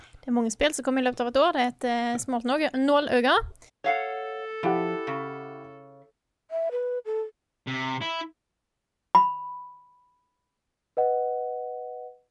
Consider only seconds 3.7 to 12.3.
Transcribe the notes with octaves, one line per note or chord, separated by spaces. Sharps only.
A4 C#5 F5 F#5
F3 E4 G4 F#5
C#3
E5
B4
A4
C3
E4
B5
B4 D#5 F#5